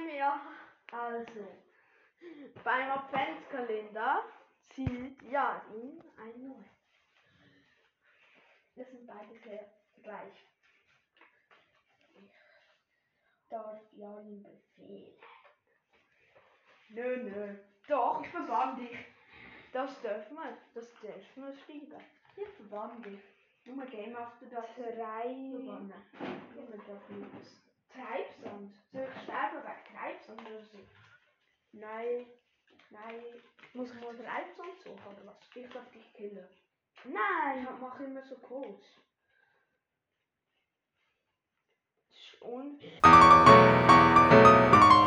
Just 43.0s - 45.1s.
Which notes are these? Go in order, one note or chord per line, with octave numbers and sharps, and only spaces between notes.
E2 D#6
D6
C#6
D6
B2 F#3 A3 C#6
E2 C#6
D6
B2 F#3 A3
D#6
G#2 D6
C#6
C6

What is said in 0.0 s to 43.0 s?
mir. also, Beim Adventskalender zieht Jarin ein Neu. Das sind beide sehr gleich. Ich darf Jarin befehlen. Nö, nö. Doch, ich verbann dich. Das dürfen wir. Das dürfen wir schreiben. Ich verbann dich. Nur Game After das Drei. verbannen. Immer darf nichts. Treibsand. Soll ich sterben wegen Treibsand oder so? Nein, nein, Muss ich mal Treibsand suchen oder was? ich darf dich killen. Nein. Ich mache immer so Codes. Und,